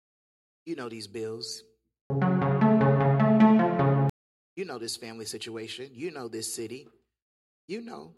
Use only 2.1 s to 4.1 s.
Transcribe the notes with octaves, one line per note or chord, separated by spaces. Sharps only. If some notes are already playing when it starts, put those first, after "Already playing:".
Already playing: C#3
F#3
C#3
A3
C#3
C#3
A3
A3
F3
C#3